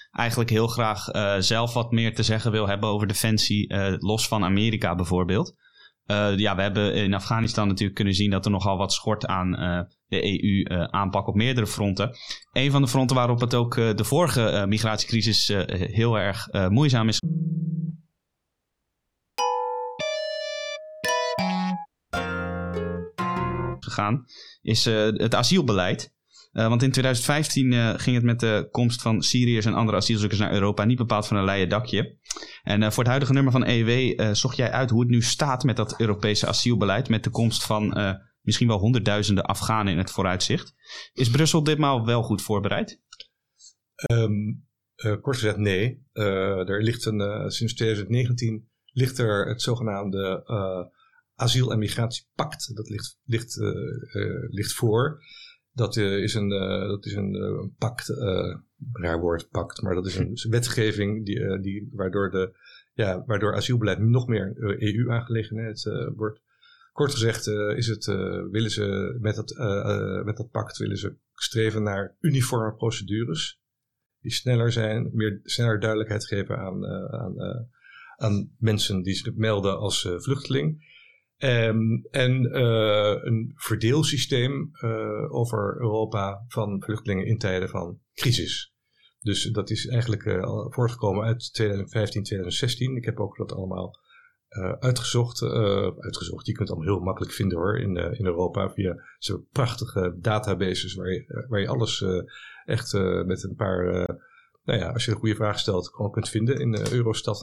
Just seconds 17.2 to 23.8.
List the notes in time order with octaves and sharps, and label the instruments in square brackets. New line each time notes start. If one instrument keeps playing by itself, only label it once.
[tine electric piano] D#3 F3
[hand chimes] B4 A5 [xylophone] G#5 B5
[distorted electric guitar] D5 [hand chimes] D#5
[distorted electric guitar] B4 [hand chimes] D#5 E5 [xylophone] B5 A6
[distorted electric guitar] F#3 [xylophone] G5 [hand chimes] G#5
[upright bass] F2 [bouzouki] D#3 C4 F5
[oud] G#4 A4
[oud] B2 F#3 [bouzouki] F3 F4
[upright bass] E1 [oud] F#3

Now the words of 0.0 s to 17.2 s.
eigenlijk heel graag uh, zelf wat meer te zeggen wil hebben over defensie, uh, los van Amerika bijvoorbeeld. Uh, ja, we hebben in Afghanistan natuurlijk kunnen zien dat er nogal wat schort aan de EU-aanpak op meerdere fronten. Een van de fronten waarop het ook de vorige migratiecrisis heel erg moeizaam is